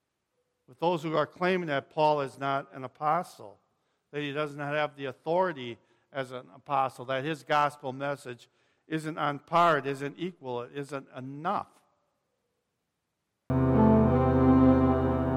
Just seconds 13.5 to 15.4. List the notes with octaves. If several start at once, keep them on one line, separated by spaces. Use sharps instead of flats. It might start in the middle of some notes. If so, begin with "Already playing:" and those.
Already playing: E2 C3
A3
C4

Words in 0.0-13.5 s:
with those who are claiming that Paul is not an apostle, that he does not have the authority as an apostle, that his gospel message isn't on par, it isn't equal, it isn't enough.